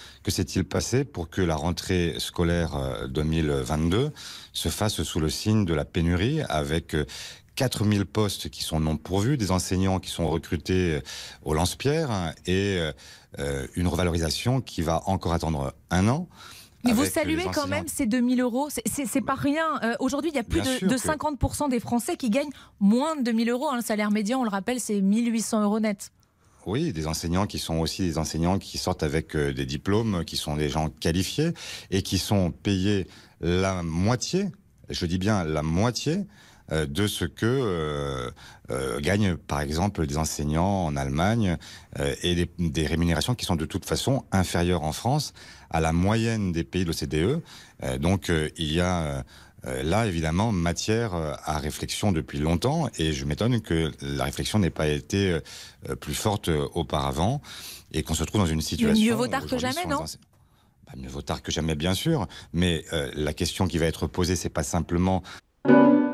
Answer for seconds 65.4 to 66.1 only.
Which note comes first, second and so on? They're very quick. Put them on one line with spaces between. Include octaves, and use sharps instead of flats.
C#4 B3 D4